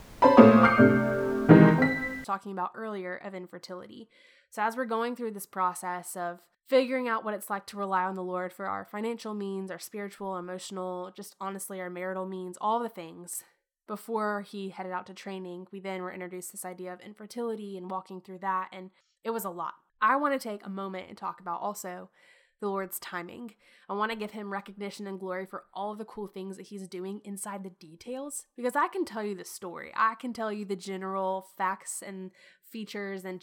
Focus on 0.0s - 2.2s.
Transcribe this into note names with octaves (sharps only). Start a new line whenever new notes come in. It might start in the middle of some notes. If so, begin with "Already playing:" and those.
C#4 C5 A5 B5
A#2 A3 F4 C5 C#5 D#6
D6 D#6 F6 G6 C7 C#7
C3 A3 D4
C3 D#3 E3 G#3 D#4 G#4
C4 B6